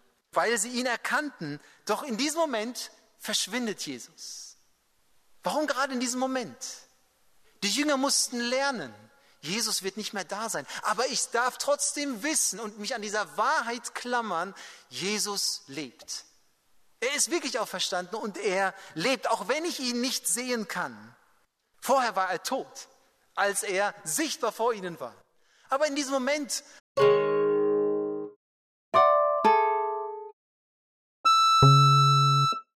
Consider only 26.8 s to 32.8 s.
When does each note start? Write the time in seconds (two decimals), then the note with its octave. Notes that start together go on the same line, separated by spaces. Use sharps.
26.97 D#3 G#3 C#5
28.94 D5 E5 F#5 C6 D6
29.44 G#4 A4
31.25 E6
31.62 C#3